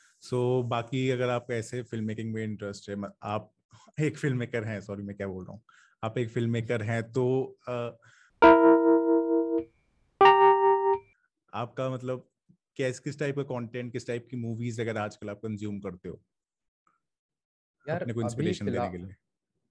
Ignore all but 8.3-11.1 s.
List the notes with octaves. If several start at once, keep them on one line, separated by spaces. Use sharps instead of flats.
E4 A#4
G4 A#5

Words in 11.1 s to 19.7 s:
आपका मतलब कैस किस टाइप का कंटेंट किस टाइप की मूवीज़ अगर आजकल आप कंज्यूम करते हो? यार अपने को इंस्पिरेशन देने के लिए।